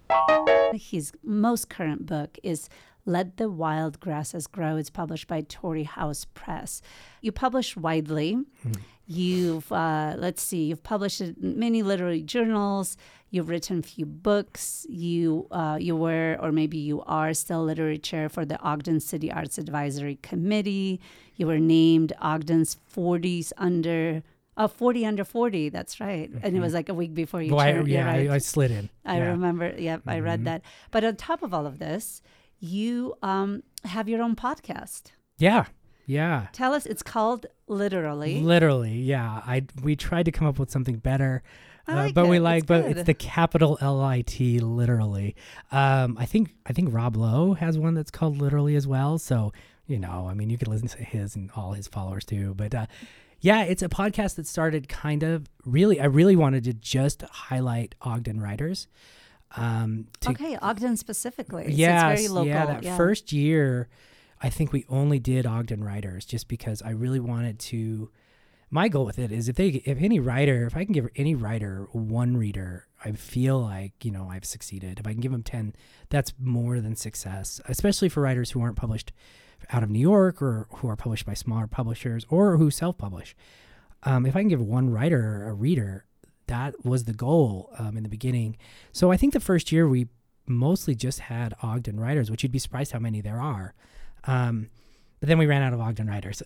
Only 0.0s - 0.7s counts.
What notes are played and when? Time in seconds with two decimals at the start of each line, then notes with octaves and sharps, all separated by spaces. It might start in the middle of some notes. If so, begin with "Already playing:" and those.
0.10 E5 G5 A#5 C#6
0.28 D#4 D#5
0.47 A#4 C#5 E5 G#5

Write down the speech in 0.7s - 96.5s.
His most current book is Let the Wild Grasses Grow. It's published by Torrey House Press. You publish widely. You've, uh, let's see, you've published in many literary journals. You've written a few books. You, uh, you were, or maybe you are still literary chair for the Ogden City Arts Advisory Committee. You were named Ogden's 40s under, uh, 40 under 40. That's right. And it was like a week before you Well, I, yeah, right. I, I slid in. I Yeah. remember. Yep, I read that. But on top of all of this, you um, have your own podcast. Yeah, yeah. Tell us, it's called Literally. Literally, yeah. I we tried to come up with something better, uh, like but we like, It's but good. it's the capital L I T, literally. Um, I think I think Rob Lowe has one that's called literally as well. So you know, I mean, you could listen to his and all his followers too. But uh, yeah, it's a podcast that started kind of really. I really wanted to just highlight Ogden writers. Um, to okay, Ogden specifically. Yes, it's very local. yeah. That first year, I think we only did Ogden writers just because I really wanted to. My goal with it is if they, if any writer, if I can give any writer one reader, I feel like you know I've succeeded. If I can give them ten, that's more than success. Especially for writers who aren't published out of New York or who are published by smaller publishers or who self-publish. Um, if I can give one writer a reader, that was the goal um, in the beginning. So I think the first year we mostly just had Ogden writers, which you'd be surprised how many there are. Um, but then we ran out of Ogden writers.